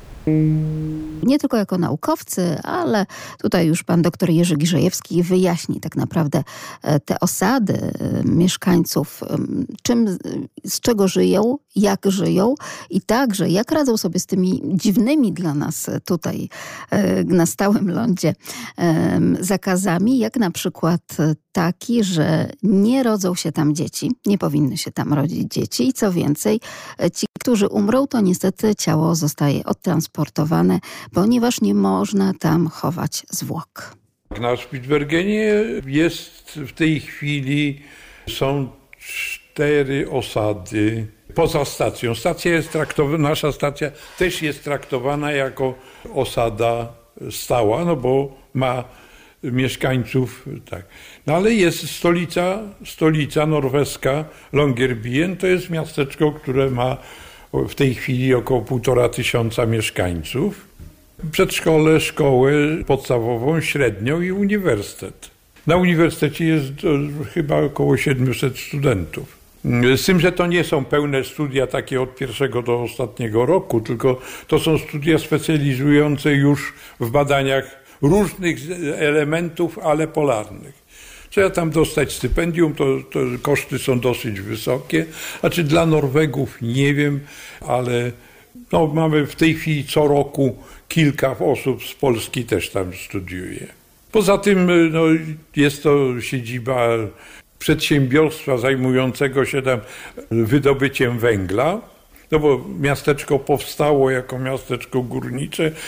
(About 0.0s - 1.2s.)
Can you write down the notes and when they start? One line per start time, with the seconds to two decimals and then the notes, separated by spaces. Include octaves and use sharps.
0.27 D#3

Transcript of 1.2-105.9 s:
Nie tylko jako naukowcy, ale tutaj już pan doktor Jerzy Giżejewski wyjaśni tak naprawdę e, te osady e, mieszkańców, czym, z czego żyją, jak żyją i także jak radzą sobie z tymi dziwnymi dla nas tutaj e, na stałym lądzie zakazami, jak na przykład taki, że nie rodzą się tam dzieci, nie powinny się tam rodzić dzieci i co więcej, ci, którzy umrą, to niestety ciało zostaje odtransportowane, ponieważ nie można tam chować zwłok. Na Spitsbergenie jest w tej chwili, są cztery osady poza stacją. Stacja jest traktowana, nasza stacja też jest traktowana jako osada stała, no bo ma mieszkańców, tak. No ale jest stolica, stolica norweska Longyearbyen, to jest miasteczko, które ma w tej chwili około półtora tysiąca mieszkańców. Przedszkole, szkołę podstawową, średnią i uniwersytet. Na uniwersytecie jest chyba około 700 studentów. Z tym, że to nie są pełne studia takie od pierwszego do ostatniego roku, tylko to są studia specjalizujące już w badaniach różnych elementów, ale polarnych. Trzeba tam dostać stypendium, to, to, koszty są dosyć wysokie. Znaczy dla Norwegów nie wiem, ale no, mamy w tej chwili co roku kilka osób z Polski też tam studiuje. Poza tym no, jest to siedziba przedsiębiorstwa zajmującego się tam wydobyciem węgla. No bo miasteczko powstało jako miasteczko górnicze,